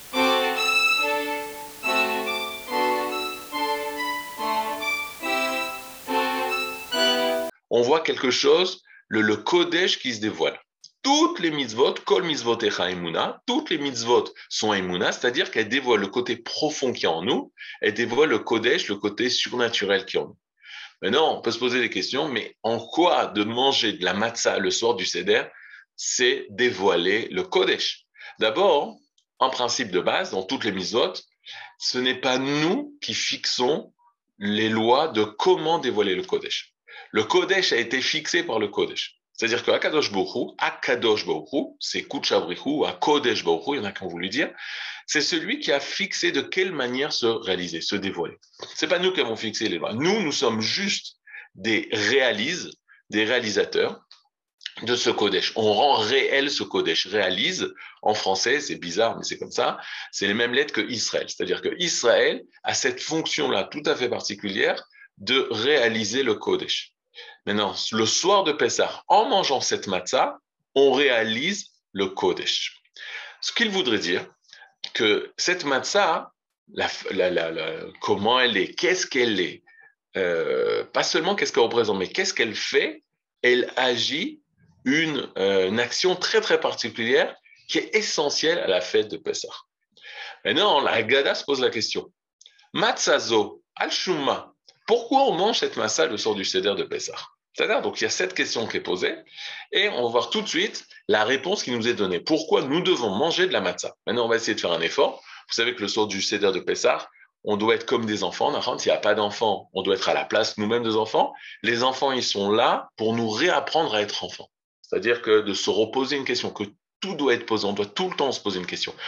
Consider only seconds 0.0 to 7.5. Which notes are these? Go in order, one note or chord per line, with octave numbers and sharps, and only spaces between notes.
C4 F#4 A4 D6
E6
D4 A4
A3 C4 F#4 A4 E6
D6
B3 D4 F#4 A4 C6
E6
D4 A4 C6
B5
A3 D4 A4 C6
D6
C4 E4 G4 E6
C4 F#4 A4
E6
B3 E4 G4 F#6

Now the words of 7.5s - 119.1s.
on voit quelque chose, le, Kodesh qui se dévoile. Toutes les mitzvot, kol mitzvot echa emuna, toutes les mitzvot sont emuna, c'est-à-dire qu'elles dévoilent le côté profond qui est en nous, elles dévoilent le Kodesh, le côté surnaturel qui est en nous. Maintenant, on peut se poser des questions, mais en quoi de manger de la matzah le soir du Seder, c'est dévoiler le Kodesh? D'abord, en principe de base, dans toutes les mitzvot, ce n'est pas nous qui fixons les lois de comment dévoiler le Kodesh. Le Kodesh a été fixé par le Kodesh. C'est-à-dire que Akadosh Baruch Akadosh Baruch c'est Kuchabrihu, Akodesh Baruch il y en a qui ont voulu dire, c'est celui qui a fixé de quelle manière se réaliser, se dévoiler. C'est pas nous qui avons fixé les lois. Nous, nous sommes juste des réalises, des réalisateurs de ce Kodesh. On rend réel ce Kodesh. Réalise, en français, c'est bizarre, mais c'est comme ça, c'est les mêmes lettres que Israël. C'est-à-dire que Israël a cette fonction-là tout à fait particulière de réaliser le Kodesh. Maintenant, le soir de Pessah, en mangeant cette matzah, on réalise le Kodesh. Ce qu'il voudrait dire que cette matzah, la, comment elle est, qu'est-ce qu'elle est, euh, pas seulement qu'est-ce qu'elle représente, mais qu'est-ce qu'elle fait, elle agit une, euh, une, action très très particulière qui est essentielle à la fête de Pessah. Maintenant, la Gada se pose la question. Matzazo, al-Shumma, pourquoi on mange cette massa le soir du Seder de Pessah? C'est-à-dire, donc il y a cette question qui est posée et on va voir tout de suite la réponse qui nous est donnée. Pourquoi nous devons manger de la matzah Maintenant, on va essayer de faire un effort. Vous savez que le soir du Seder de Pessah, on doit être comme des enfants. S'il n'y a pas d'enfants, on doit être à la place nous-mêmes des enfants. Les enfants, ils sont là pour nous réapprendre à être enfants. C'est-à-dire que de se reposer une question, que tout doit être posé, on doit tout le temps se poser une question.